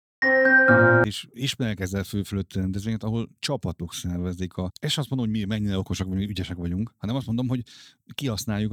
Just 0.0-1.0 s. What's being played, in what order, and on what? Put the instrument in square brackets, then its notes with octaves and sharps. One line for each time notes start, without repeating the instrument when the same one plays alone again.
[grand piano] C4 [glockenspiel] A#6
[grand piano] C4 [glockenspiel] G6
[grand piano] A#2 [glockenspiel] F6